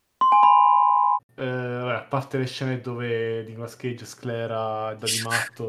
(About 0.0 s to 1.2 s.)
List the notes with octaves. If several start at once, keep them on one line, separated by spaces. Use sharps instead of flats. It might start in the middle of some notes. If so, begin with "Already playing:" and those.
C6
G#5
B5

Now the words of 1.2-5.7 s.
Eh, a parte le scene dove Nicolas Cage sclera da di matto,